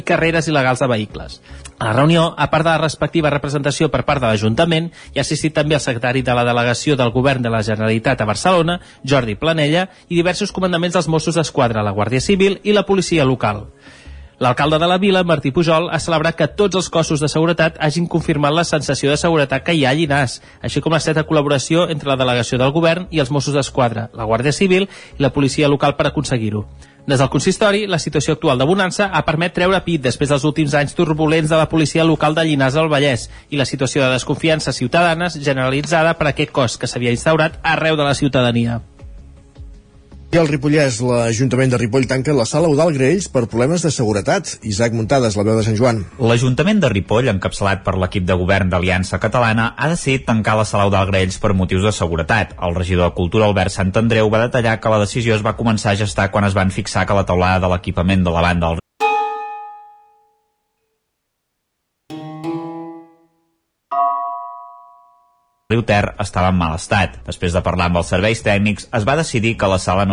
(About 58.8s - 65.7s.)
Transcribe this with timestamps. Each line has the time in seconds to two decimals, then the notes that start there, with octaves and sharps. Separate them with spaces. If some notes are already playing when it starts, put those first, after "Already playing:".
59.00 A4 G#5 D#6
62.10 D#3
62.44 E3
63.91 F5 B5 C#6 D#6